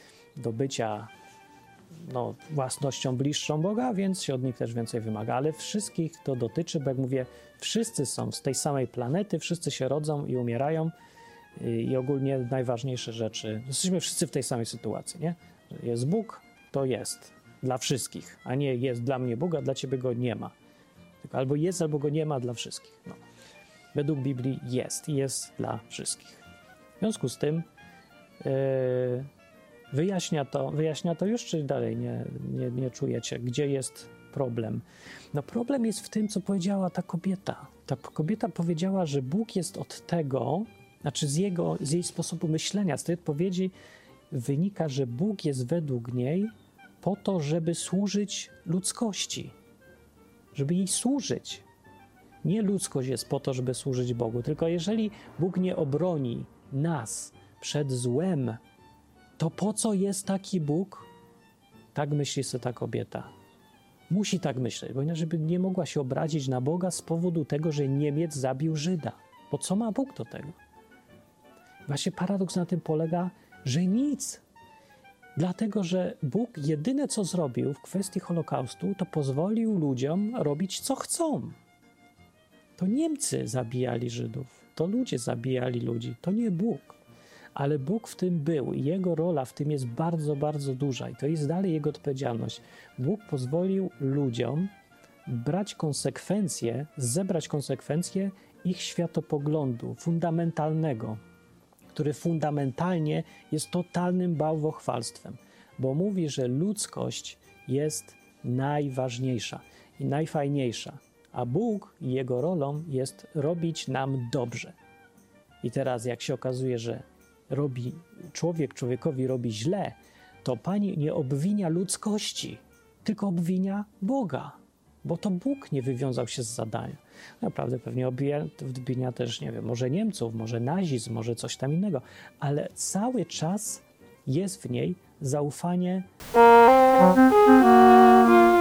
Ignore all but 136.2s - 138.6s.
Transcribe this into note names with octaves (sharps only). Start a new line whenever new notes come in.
A#3
C4
F#3
C4
G#4
C4
A#3 F#4
F4